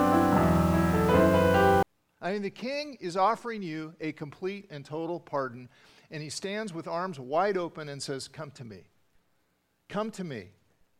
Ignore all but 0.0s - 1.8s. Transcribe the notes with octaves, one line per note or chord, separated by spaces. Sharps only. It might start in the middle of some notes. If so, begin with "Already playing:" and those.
Already playing: G2 F#3 B3 C4 D4
E4
E2 B2 F#3
E4
A4
B4
F#2 E3 C5
B4
G4